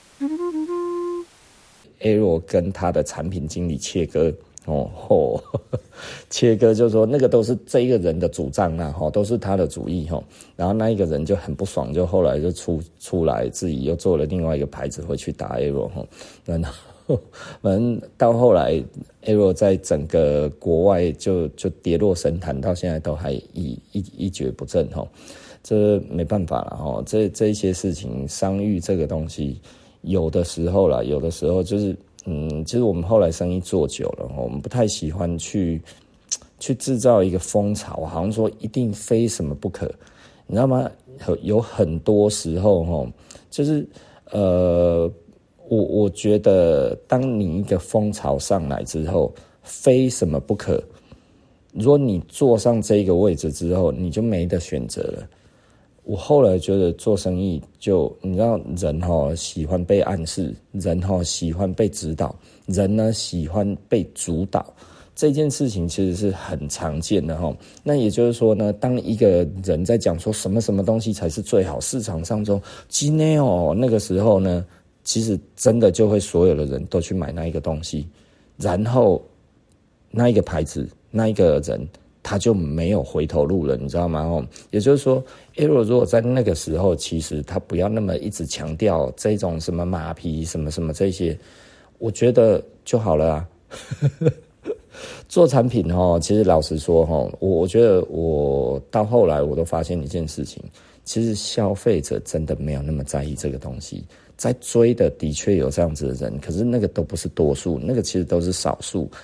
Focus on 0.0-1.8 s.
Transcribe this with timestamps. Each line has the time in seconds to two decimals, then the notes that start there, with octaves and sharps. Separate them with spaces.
0.20 C#4
0.29 D#4
0.38 F4
0.52 D#4
0.67 F4